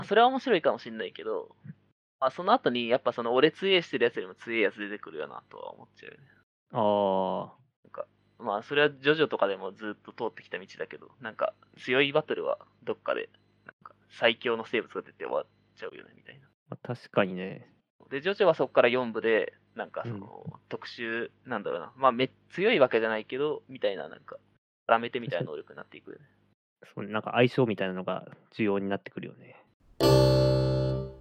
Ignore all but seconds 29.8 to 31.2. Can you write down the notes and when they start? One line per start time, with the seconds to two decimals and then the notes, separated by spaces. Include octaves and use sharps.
30.01 C2 D4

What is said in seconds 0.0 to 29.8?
それは面白いかもしんないけど、まあ、その後にやっぱその俺杖してるやつよりも強いやつ出てくるよなとは思っちゃうよね。ああ、まあそれはジョジョとかでもずっと通ってきた道だけど、なんか強いバトルはどっかでなんか最強の生物が出て終わっちゃうよねみたいな。まあ確かにね。で、ジョジョはそこから4部で、なんかその、特殊、なんだろうな、まあめ強いわけじゃないけど、みたいななんか、絡めてみたいな能力になっていくよね。そうなんか相性みたいなのが重要になってくるよね。